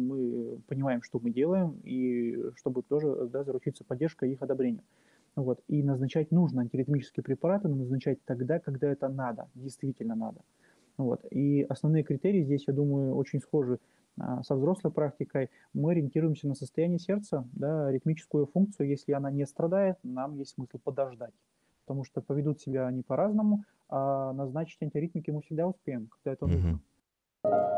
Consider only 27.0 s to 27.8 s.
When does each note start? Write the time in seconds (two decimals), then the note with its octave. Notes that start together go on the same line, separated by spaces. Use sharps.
27.45 D#5
27.52 F5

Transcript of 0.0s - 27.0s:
мы понимаем, что мы делаем, и чтобы тоже да, заручиться поддержкой их одобрения. Вот. И назначать нужно антиритмические препараты, но назначать тогда, когда это надо, действительно надо. Вот. И основные критерии здесь, я думаю, очень схожи а, со взрослой практикой. Мы ориентируемся на состояние сердца, да, ритмическую функцию. Если она не страдает, нам есть смысл подождать потому что поведут себя они по-разному, а назначить антиритмики мы всегда успеем, когда это нужно.